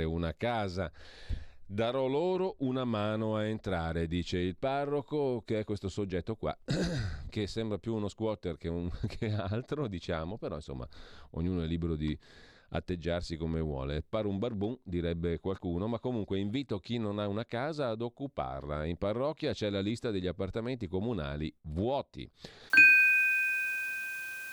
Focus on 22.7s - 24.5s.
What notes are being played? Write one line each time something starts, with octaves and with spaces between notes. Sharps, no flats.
G6 D#7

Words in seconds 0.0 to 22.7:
una casa. Darò loro una mano a entrare, dice il parroco, che è questo soggetto qua, che sembra più uno squatter che, un, che altro, diciamo, però insomma ognuno è libero di atteggiarsi come vuole. Pare un barbun, direbbe qualcuno, ma comunque invito chi non ha una casa ad occuparla. In parrocchia c'è la lista degli appartamenti comunali vuoti.